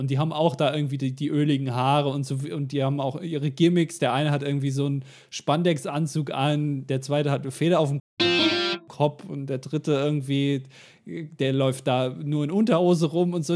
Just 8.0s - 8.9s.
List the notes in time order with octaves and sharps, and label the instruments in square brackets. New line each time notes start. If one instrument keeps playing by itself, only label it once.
[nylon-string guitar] F3 F4 [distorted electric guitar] C4
[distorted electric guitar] G3 [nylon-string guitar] D#4 E4
[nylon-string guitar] F4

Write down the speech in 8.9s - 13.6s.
Kopf und der dritte irgendwie, der läuft da nur in Unterhose rum und so.